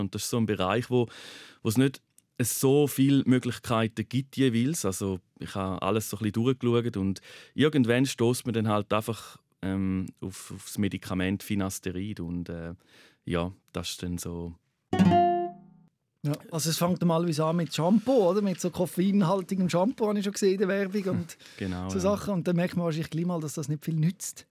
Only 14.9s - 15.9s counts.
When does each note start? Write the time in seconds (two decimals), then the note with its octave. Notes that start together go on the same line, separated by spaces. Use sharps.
14.93 F#4
14.99 F#3
15.05 F3
15.11 F4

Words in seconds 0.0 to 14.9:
Und das ist so ein Bereich, wo, wo es nicht so viele Möglichkeiten gibt jeweils. Also ich habe alles so ein bisschen durchgeschaut und irgendwann stößt man dann halt einfach ähm, auf, auf das Medikament Finasterid und äh, ja, das ist dann so